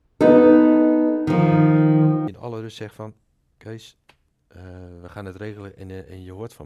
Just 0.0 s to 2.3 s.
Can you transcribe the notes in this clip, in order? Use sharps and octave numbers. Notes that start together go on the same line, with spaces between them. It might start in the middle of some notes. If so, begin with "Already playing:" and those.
B3 D#4 A4
D#3 F3